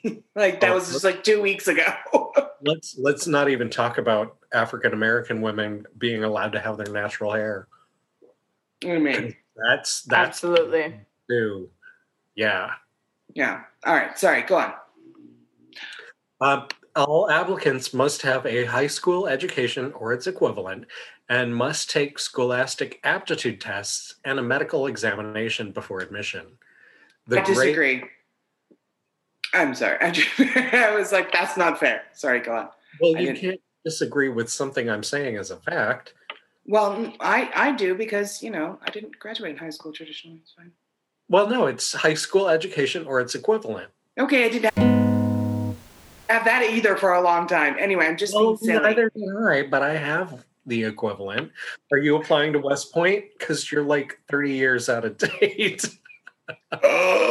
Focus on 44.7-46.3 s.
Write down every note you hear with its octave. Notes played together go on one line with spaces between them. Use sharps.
G#2 B3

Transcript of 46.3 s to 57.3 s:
have that either for a long time. Anyway, I'm just Well, being silly. neither do I, but I have the equivalent. Are you applying to West Point? Because you're like 30 years out of date.